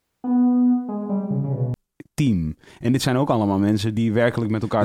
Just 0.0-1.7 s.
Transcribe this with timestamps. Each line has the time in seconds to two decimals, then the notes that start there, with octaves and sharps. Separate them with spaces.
0.24 B3
0.89 G#3
1.09 G3
1.30 C#3
1.44 C#3
1.53 B2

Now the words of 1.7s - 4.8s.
team. En dit zijn ook allemaal mensen die werkelijk met elkaar...